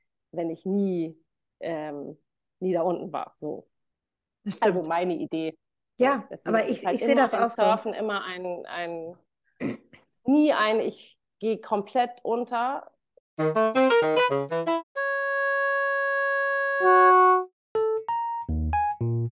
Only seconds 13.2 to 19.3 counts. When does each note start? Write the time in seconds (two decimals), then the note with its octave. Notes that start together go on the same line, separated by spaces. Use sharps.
13.39 D#3
13.56 A3
13.75 C4
13.90 A#4
14.02 D#3
14.17 B4
14.30 C#3
14.51 E3
14.67 E4
14.96 C#5
16.83 F#4
17.75 A4
18.09 A#5
18.49 D#2
18.73 G#5
19.01 A#2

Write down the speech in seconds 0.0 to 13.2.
wenn ich nie ähm, nie da unten war. So. Also meine Idee. Ja, so, aber ich, halt ich sehe das auch Surfen so. immer ein, ein, nie ein, ich gehe komplett unter,